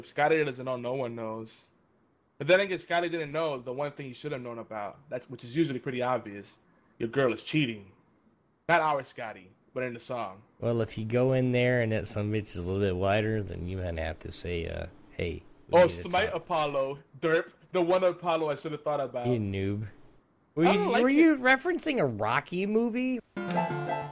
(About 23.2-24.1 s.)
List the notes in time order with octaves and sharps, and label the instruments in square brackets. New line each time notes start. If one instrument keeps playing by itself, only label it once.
[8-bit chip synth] G3 [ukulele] F4
[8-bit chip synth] F3
[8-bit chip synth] E3 [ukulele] C5 E5 A5
[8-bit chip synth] D3 [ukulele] F4
[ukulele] C5 E5 A5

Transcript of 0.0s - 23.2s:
If Scotty doesn't know, no one knows. But then again, Scotty didn't know the one thing he should have known about. That's which is usually pretty obvious. Your girl is cheating. Not our Scotty, but in the song. Well, if you go in there and that some bitch is a little bit wider, then you might have to say, uh, "Hey." Oh, Smite Apollo, Derp, the one Apollo I should have thought about. You noob. Were, you, like were you, referencing a Rocky movie?